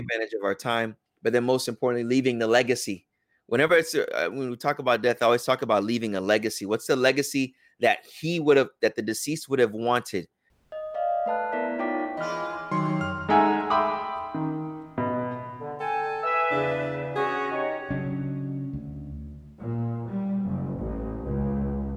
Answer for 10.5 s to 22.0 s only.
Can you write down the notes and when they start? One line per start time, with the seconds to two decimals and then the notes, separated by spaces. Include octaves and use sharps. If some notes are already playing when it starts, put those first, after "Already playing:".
10.72 D#5
10.94 D5 D#5 F5
11.26 A3 B4 A5 F#6
11.52 B3 E4 A#4 D5 E5 B6
11.79 D#4 F4 C#5 G5 D6 B6
12.17 E3 G#3 F4 D#5 F6
12.71 C3 D#3 F#3 D#4 C#5 C6
13.01 F#2 F6
13.29 G#3 A3 D#4 E5 F#5 G#5
13.70 E5 G5 B5 C6 D6 D#6
14.34 D#3
14.98 B2
15.60 D3
15.80 A4 G5 G#5
16.22 B4 E5 G#5 E6
16.51 E2 C#3 D4
17.16 C#4 F#4 G#4 F#5
17.51 D#4 G4 C#5
17.90 C#3 F#3 C#4 D4
18.73 D2
19.59 A#2
20.08 G3
20.43 F#1
20.78 A1
21.25 C#2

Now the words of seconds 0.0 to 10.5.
advantage of our time, but then most importantly, leaving the legacy. Whenever it's uh, when we talk about death, I always talk about leaving a legacy. What's the legacy that he would have, that the deceased would have wanted?